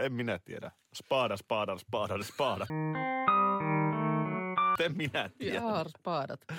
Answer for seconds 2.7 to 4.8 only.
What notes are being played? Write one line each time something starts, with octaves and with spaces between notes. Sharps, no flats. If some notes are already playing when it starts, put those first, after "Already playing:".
Already playing: D#3
C4
G3 D#6
D#3
A3
F#3
F#3 D6